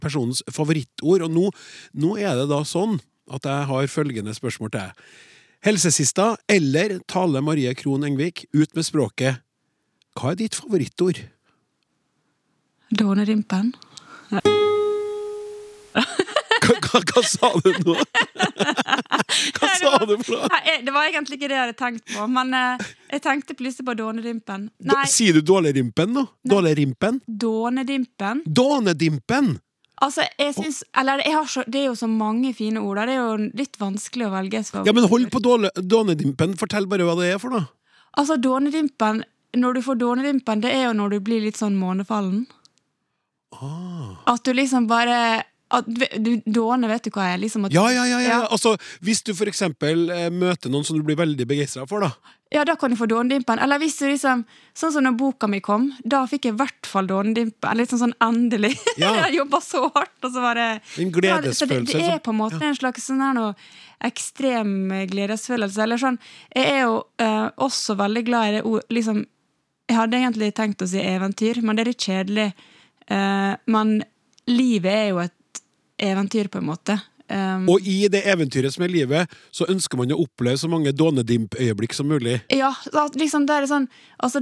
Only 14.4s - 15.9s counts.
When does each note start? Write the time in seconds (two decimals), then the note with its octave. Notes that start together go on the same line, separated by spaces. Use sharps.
14.45 G#4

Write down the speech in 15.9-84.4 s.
Hva, hva, sa du nå? Hva sa du for noe? Det var egentlig ikke det jeg hadde tenkt på, men eh, jeg tenkte plutselig på Dånedimpen. Nei, Sier du dålerimpen nå? Dålerimpen? dånedimpen. Dånedimpen! Altså, jeg syns Eller så, det er jo så mange fine ord. Det er jo litt vanskelig å velge. Ja, men hold på dånedimpen. Fortell bare hva det er for noe. Altså, dånedimpen Når du får dånedimpen, det er jo når du blir litt sånn månefallen. Ah. At du liksom bare at, du, Dåne, vet du hva er? Liksom at, Ja, ja, ja, ja. Ja. Altså, Hvis du for eksempel eh, møter noen som du blir veldig begeistra for, da. Ja, da kan du få dånedimpen. Eller hvis du liksom Sånn som når boka mi kom, da fikk jeg i hvert fall dånedimpen. Litt sånn sånn endelig. Ja. jeg jobba så hardt, og så var det En Ja, så det, er på en måte en slags sånn her noe ekstrem gledesfølelse. Eller sånn Jeg er jo eh, også veldig glad i det ord liksom, Jeg hadde egentlig tenkt å si eventyr, men det er litt kjedelig. Eh, men livet er jo et eventyr, på en måte. Um, Og i det eventyret som er livet, så ønsker man å oppleve så mange dånedimp-øyeblikk som mulig. Ja, liksom det er sånn altså